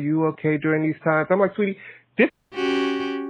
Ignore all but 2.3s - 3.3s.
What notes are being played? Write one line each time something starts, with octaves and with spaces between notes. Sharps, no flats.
C#4 F#4 G4